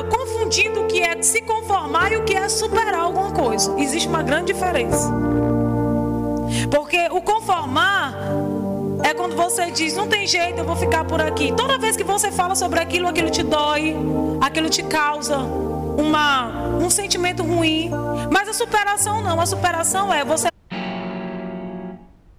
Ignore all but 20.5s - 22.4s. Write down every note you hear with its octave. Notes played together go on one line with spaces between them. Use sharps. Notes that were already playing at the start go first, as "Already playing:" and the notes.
F3 F#3 A#3 C#4 E4 G4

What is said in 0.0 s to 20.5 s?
confundindo o que é se conformar e o que é superar alguma coisa. Existe uma grande diferença. Porque o conformar é quando você diz, não tem jeito, eu vou ficar por aqui. Toda vez que você fala sobre aquilo, aquilo te dói, aquilo te causa uma, um sentimento ruim. Mas a superação não. A superação é você